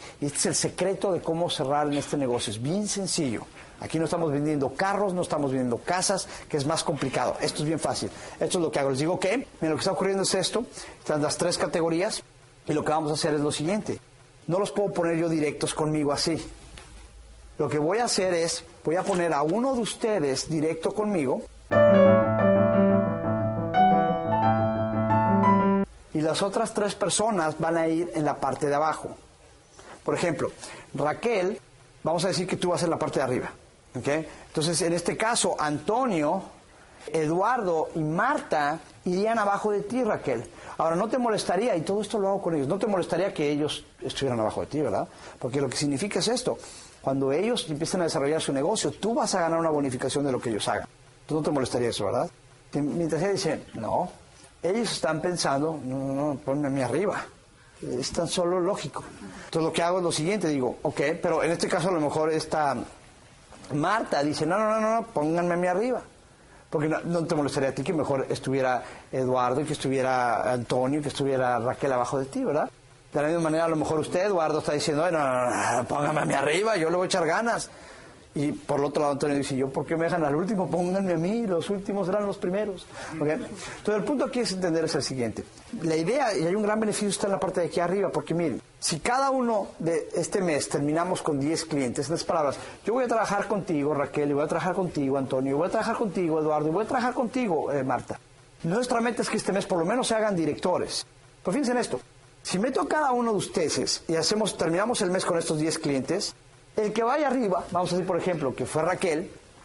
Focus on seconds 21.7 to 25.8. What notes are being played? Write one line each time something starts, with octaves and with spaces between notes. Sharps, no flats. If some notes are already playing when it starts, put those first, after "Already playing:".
A2 D5
G3
C#5
A2
A2
G3 D5
A2
G3
A2
E3
A2
A2
E3
G3 F#5
E3
E3
A2
A5
A2 G5
A2
A2
A2
A2 A5
G3
G3 B5
G3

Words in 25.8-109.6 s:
y las otras tres personas van a ir en la parte de abajo. Por ejemplo, Raquel, vamos a decir que tú vas en la parte de arriba. ¿okay? Entonces, en este caso, Antonio, Eduardo y Marta irían abajo de ti, Raquel. Ahora, no te molestaría, y todo esto lo hago con ellos, no te molestaría que ellos estuvieran abajo de ti, ¿verdad? Porque lo que significa es esto. Cuando ellos empiecen a desarrollar su negocio, tú vas a ganar una bonificación de lo que ellos hagan. Tú no te molestaría eso, ¿verdad? Mientras ella dice, no, ellos están pensando, no, no, ponme a mí arriba. Es tan solo lógico. Entonces lo que hago es lo siguiente, digo, ok, pero en este caso a lo mejor esta Marta dice, no, no, no, no, pónganme a mí arriba. Porque no, te molestaría a ti que mejor estuviera Eduardo y que estuviera Antonio que estuviera Raquel abajo de ti, ¿verdad? De la misma manera, a lo mejor usted, Eduardo, está diciendo, no, no, no, póngame a mí arriba, yo le voy a echar ganas. Y por el otro lado, Antonio dice, yo, ¿por qué me dejan al último? Pónganme a mí, los últimos serán los primeros. Entonces, el punto aquí es entender es el siguiente. La idea, y hay un gran beneficio, está en la parte de aquí arriba, porque miren, si cada uno de este mes terminamos con 10 clientes, en las palabras, yo voy a trabajar contigo, Raquel, y voy a trabajar contigo, Antonio, y voy a trabajar contigo, Eduardo, y voy a trabajar contigo, eh, Marta. Nuestra meta es que este mes por lo menos se hagan directores. Pero fíjense en esto, si meto a cada uno de ustedes y terminamos el mes con estos 10 clientes, el que vaya arriba, vamos a decir por ejemplo que fue Raquel,